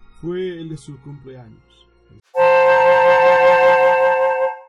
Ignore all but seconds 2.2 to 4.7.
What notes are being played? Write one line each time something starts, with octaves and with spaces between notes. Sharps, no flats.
C5 F#5 A5 A#5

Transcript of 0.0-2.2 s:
fue el de su cumpleaños, el